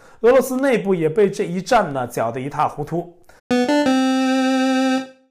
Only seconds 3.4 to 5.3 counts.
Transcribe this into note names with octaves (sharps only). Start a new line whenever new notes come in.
B3
D4
C4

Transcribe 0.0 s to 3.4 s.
俄罗斯内部也被这一战呢搅得一塌糊涂。